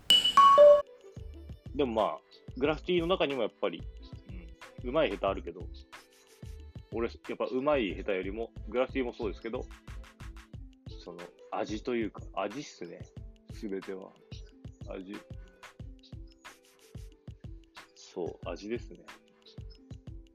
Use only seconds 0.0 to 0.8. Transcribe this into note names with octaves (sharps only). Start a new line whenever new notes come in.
F#7
C#6
D5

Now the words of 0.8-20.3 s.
でもまあ、グラフィティの中にもやっぱり、うん、うまい下手あるけど、俺、やっぱうまい下手よりも、グラフィティもそうですけど、味というか、味っすね。すべては。味。そう、味ですね。